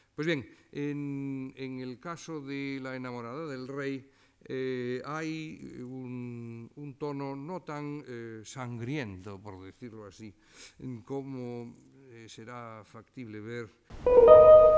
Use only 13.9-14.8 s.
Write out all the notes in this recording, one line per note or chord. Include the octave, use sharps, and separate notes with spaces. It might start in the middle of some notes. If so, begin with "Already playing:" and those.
B4
A#4
D#5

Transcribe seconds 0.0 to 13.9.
Pues bien, en, en el caso de la enamorada del rey, eh, hay un, un, tono no tan eh, sangriento, por decirlo así, como eh, será factible ver